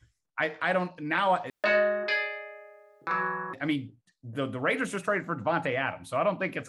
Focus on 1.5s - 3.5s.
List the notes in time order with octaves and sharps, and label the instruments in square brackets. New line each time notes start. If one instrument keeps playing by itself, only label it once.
[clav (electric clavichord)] G#3 F#4 [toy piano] D#5
[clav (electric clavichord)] G#4 D5
E3 F#3